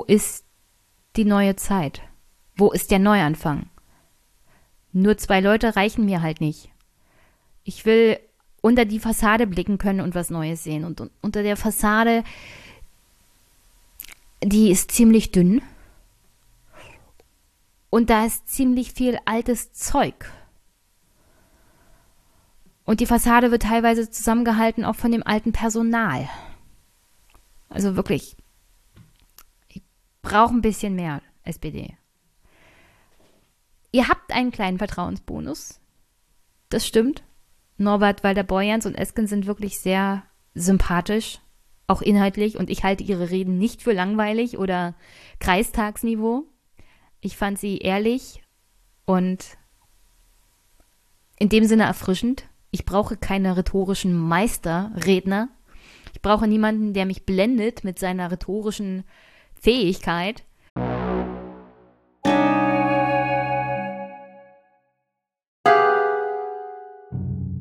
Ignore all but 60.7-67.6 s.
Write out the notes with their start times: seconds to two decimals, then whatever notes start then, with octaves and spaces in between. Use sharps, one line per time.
60.76 B1
62.25 C2 D4 D#4 C#5 E5 F#5 G#5
65.66 G4 G#4 B4 F5 F#5
67.12 E1 C2 F#2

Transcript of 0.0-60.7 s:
ist die neue Zeit? Wo ist der Neuanfang? Nur zwei Leute reichen mir halt nicht. Ich will unter die Fassade blicken können und was Neues sehen. Und, und unter der Fassade, die ist ziemlich dünn. Und da ist ziemlich viel altes Zeug. Und die Fassade wird teilweise zusammengehalten auch von dem alten Personal. Also wirklich, ich brauche ein bisschen mehr SPD. Ihr habt einen kleinen Vertrauensbonus. Das stimmt. Norbert Walder-Borjans und Esken sind wirklich sehr sympathisch, auch inhaltlich. Und ich halte ihre Reden nicht für langweilig oder Kreistagsniveau. Ich fand sie ehrlich und in dem Sinne erfrischend. Ich brauche keine rhetorischen Meisterredner. Ich brauche niemanden, der mich blendet mit seiner rhetorischen Fähigkeit